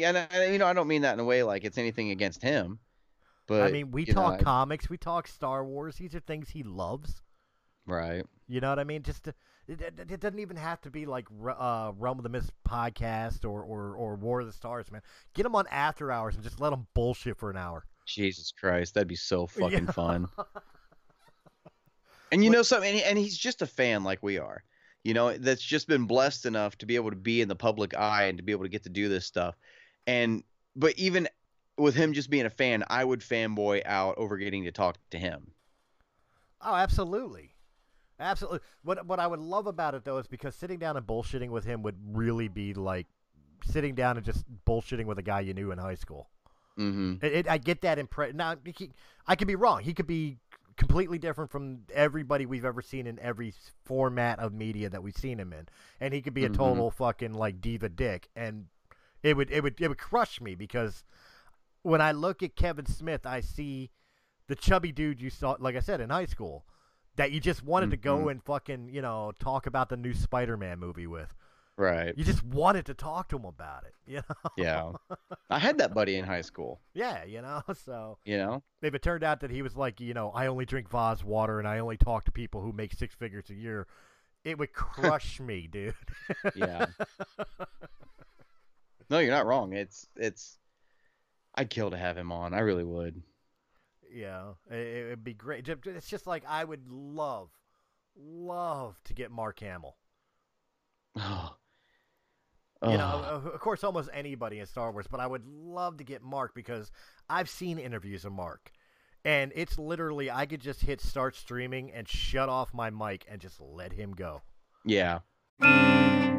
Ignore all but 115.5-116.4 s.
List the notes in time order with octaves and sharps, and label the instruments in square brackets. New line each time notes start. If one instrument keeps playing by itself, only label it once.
[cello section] G2 C#3 [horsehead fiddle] C4 [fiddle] D4 [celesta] F6 D#7 E7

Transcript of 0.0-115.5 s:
And I, you know, I don't mean that in a way like it's anything against him. But I mean, we you know, talk I- comics, we talk Star Wars. These are things he loves. right. You know what I mean? Just to, it, it, it doesn't even have to be like uh, Realm of the Mist podcast or, or, or War of the Stars, man. Get him on After Hours and just let him bullshit for an hour. Jesus Christ, that'd be so fucking Yeah. fun. And you know something, and, he- and he's just a fan like we are. You know, that's just been blessed enough to be able to be in the public eye and to be able to get to do this stuff. And but even with him just being a fan, I would fanboy out over getting to talk to him. Oh, absolutely. Absolutely. What what I would love about it though is because sitting down and bullshitting with him would really be like sitting down and just bullshitting with a guy you knew in high school. Mm-hmm. It, it, I get that impression. Now, he, I could be wrong. He could be completely different from everybody we've ever seen in every format of media that we've seen him in, and he could be a Mhm. total fucking like diva dick, and it would it would it would crush me because when I look at Kevin Smith, I see the chubby dude you saw, like I said, in high school, that you just wanted to go Mhm. and fucking you know talk about the new Spider-Man movie with. Right. You just wanted to talk to him about it, you know? Yeah. I had that buddy in high school. Yeah, you know. So You know. if it turned out that he was like, you know, I only drink Voss water and I only talk to people who make six figures a year, it would crush me, dude. Yeah. no, you're not wrong. It's it's. I'd kill to have him on. I really would. Yeah, it, it'd be great. It's just like I would love, love to get Mark Hamill. Oh. You know, of of course, almost anybody in Star Wars, but I would love to get Mark because I've seen interviews of Mark, and it's literally I could just hit start streaming and shut off my mic and just let him go. yeah.